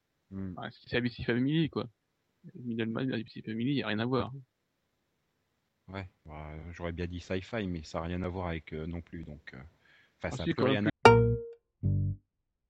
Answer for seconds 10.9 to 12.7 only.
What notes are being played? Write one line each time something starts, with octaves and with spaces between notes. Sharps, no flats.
B1 A#2 A#3 A#4
G1 G2 D3